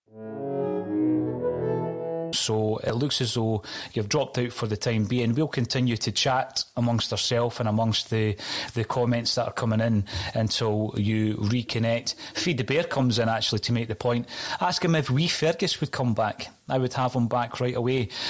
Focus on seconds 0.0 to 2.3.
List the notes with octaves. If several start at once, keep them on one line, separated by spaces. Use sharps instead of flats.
A2
C#3
F#3
G#2 G#4
G#2
B2
E2
E2 A4
B2 B4
E3 A4
E3
E3